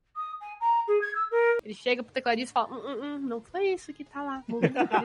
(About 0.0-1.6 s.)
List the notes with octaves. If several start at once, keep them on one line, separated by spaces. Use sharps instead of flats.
D#6
G#5
A#5
G#4
G#6
E6
A#4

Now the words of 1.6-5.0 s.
Ele chega pro tecladista e fala: hum, hum, hum, não foi isso que tá lá. Ele